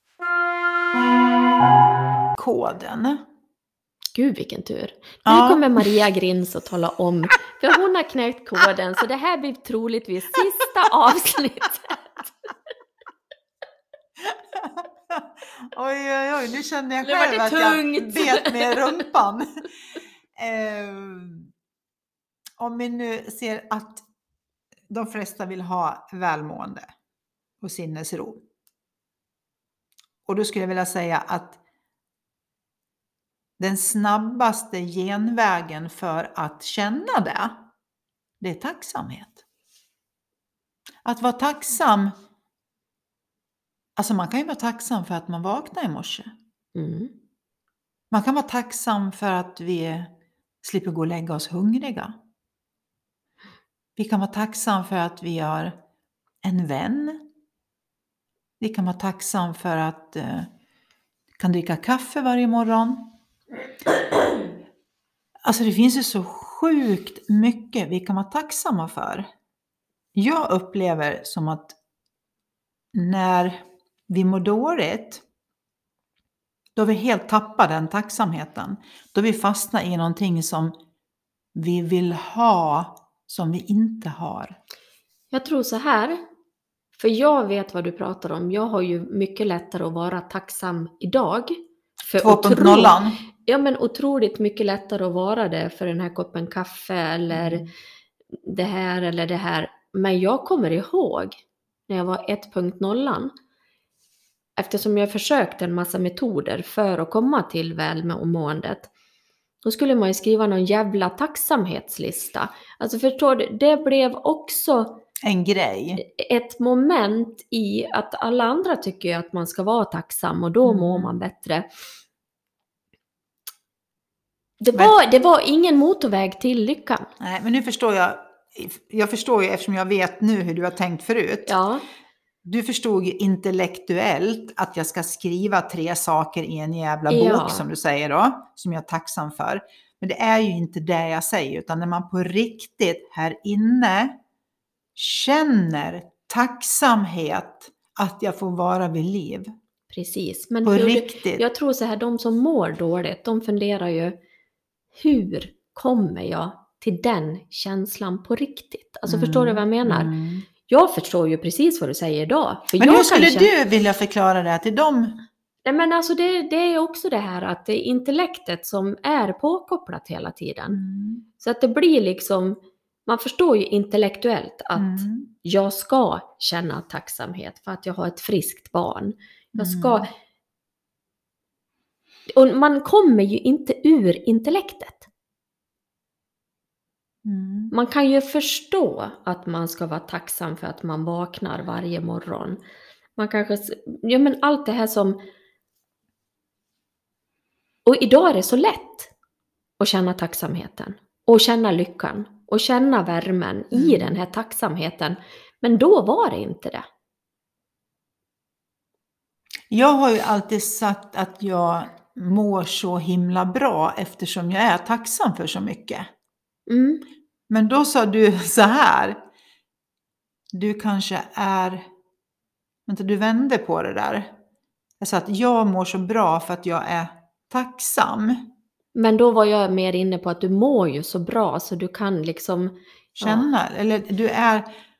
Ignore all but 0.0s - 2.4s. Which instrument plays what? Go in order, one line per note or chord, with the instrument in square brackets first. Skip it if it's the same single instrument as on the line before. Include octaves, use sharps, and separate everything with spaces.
[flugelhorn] F4 [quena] F6
[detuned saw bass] B3 [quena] B5
[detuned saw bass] C3 [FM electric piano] F#5 G#5